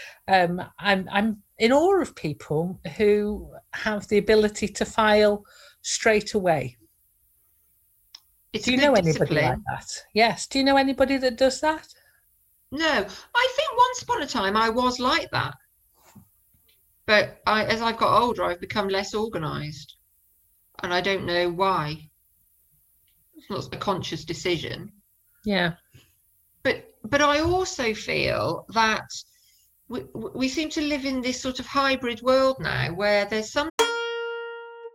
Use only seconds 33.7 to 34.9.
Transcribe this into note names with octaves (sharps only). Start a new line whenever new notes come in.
A#4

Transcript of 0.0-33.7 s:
um, I'm I'm in awe of people who have the ability to file straight away. It's Do you know anybody discipline. like that? Yes. Do you know anybody that does that? No, I think once upon a time I was like that. But I, as I've got older, I've become less organised. And I don't know why. It's not a conscious decision. Yeah. But but I also feel that we, we seem to live in this sort of hybrid world now where there's some